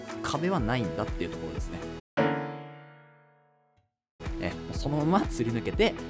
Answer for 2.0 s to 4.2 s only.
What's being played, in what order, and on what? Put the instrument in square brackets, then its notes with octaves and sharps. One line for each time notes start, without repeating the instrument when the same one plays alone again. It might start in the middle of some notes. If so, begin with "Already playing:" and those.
[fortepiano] D3 E3 A#3 C#4